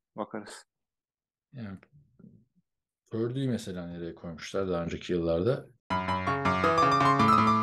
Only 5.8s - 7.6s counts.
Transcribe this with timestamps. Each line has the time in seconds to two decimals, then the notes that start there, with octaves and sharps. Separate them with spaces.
5.90 F#2 B5
6.08 F#2 B5
6.27 C#3 C#6
6.45 F#2 D6
6.64 E3 D#6
6.78 D6
6.82 C#3
6.92 D6
7.00 C#3 C6
7.19 A2 D6
7.28 E6
7.33 D#6
7.38 A2
7.47 D6